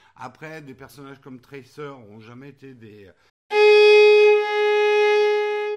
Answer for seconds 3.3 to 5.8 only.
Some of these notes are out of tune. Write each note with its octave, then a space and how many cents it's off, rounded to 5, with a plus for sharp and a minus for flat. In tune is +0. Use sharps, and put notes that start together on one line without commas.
G#4 +20
G#4 +15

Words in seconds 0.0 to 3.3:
Après, des personnages comme Tracer ont jamais été des,